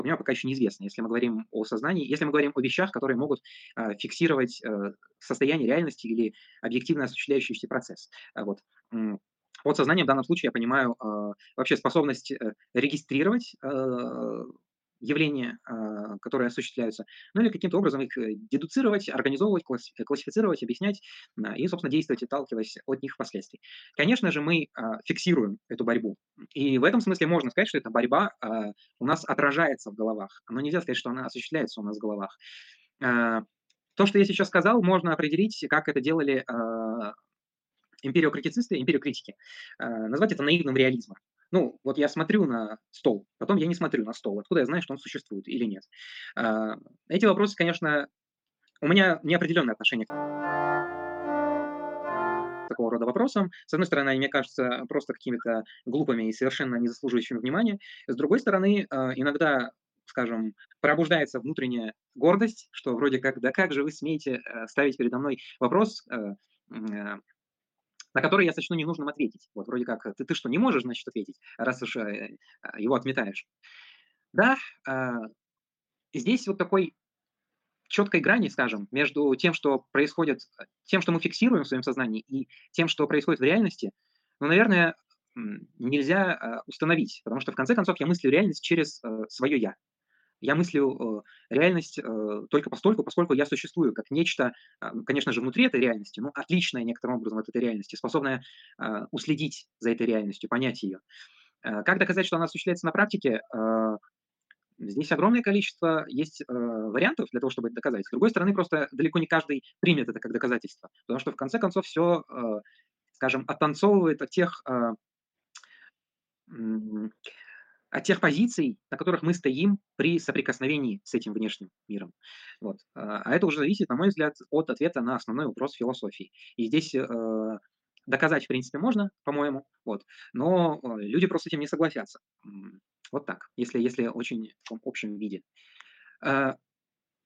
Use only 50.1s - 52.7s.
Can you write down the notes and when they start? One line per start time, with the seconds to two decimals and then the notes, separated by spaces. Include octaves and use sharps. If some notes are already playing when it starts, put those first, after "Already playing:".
Already playing: G2 D3 F3 D4
50.40 F2 D3 F3 F4
50.82 F2 D3 F3
51.22 F2 F3 D4
51.63 F2 F3
52.04 D2 C3 F3 F4
52.45 C3 F3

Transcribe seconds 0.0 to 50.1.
понимаю, пока еще неизвестно. Если мы говорим о сознании, если мы говорим о вещах, которые могут а, фиксировать состояние реальности или объективно осуществляющийся процесс. Вот. Под сознанием в данном случае я понимаю вообще способность э, регистрировать явления, а, которые осуществляются, ну или каким-то образом их э, дедуцировать, организовывать, классифицировать, объяснять и, собственно, действовать, отталкиваясь от них впоследствии. Конечно же, мы а, фиксируем эту борьбу. И в этом смысле можно сказать, что эта борьба а, у нас отражается в головах. Но нельзя сказать, что она осуществляется у нас в головах. То, что я сейчас сказал, можно определить, как это делали империокритицисты, империокритики. Назвать это наивным реализмом. Ну, вот я смотрю на стол, потом я не смотрю на стол. Откуда я знаю, что он существует или нет? А, эти вопросы, конечно, у меня неопределенное отношение к